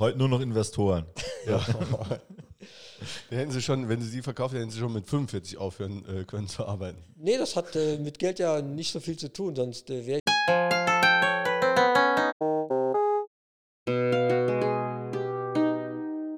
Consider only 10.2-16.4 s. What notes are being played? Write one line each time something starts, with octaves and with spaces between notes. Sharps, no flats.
G#5
F3
F5
A4
G5
C#5
B4
C4
B3
C#4
D#4
D#3
C3
G#4
B2
F5
F#4
G#3
G#4
G4
D#4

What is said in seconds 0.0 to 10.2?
Heute nur noch Investoren. ja. da hätten sie schon, wenn sie sie verkauft, hätten sie schon mit 45 aufhören äh, können zu arbeiten. Nee, das hat äh, mit Geld ja nicht so viel zu tun, sonst äh, wäre